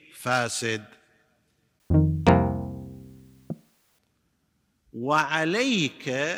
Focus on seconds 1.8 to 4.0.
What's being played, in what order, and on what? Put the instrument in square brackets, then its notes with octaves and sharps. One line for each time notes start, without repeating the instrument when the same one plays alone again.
[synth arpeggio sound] F2 D#3
[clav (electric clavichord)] C2 C3 A#3 [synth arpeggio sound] F2